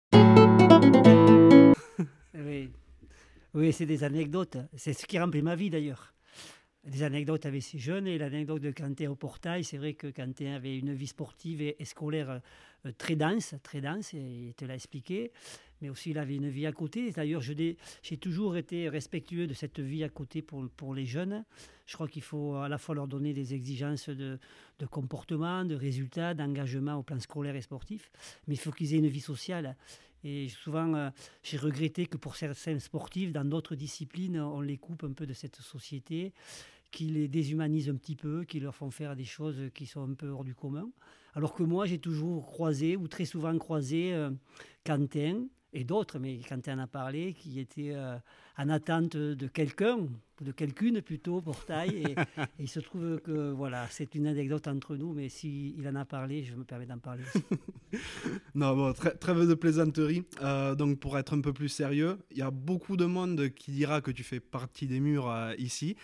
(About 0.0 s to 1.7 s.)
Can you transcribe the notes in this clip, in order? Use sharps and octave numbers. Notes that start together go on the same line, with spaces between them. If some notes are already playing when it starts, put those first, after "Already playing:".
A2 F#3 G#4
A4
F#4
E4
C#4
C4
A2 E3 A3
A3
C#4